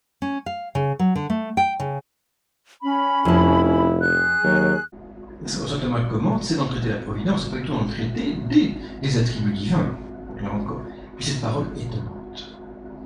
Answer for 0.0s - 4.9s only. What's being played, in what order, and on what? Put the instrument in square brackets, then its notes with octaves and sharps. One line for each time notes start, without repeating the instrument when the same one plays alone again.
[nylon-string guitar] C#4
F5
C#3
F#3
D3
A3
G5
C#3
[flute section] C#4 B5
[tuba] F1 [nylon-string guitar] F2 A5 [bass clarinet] E4
[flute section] G#4 F#6
[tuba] D#2 [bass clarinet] F#3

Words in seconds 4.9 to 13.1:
saint Thomas commente, c'est dans le traité de la providence, c'est pas du tout dans le traité des, attributs divins. Là encore. Puis cette parole étonnante.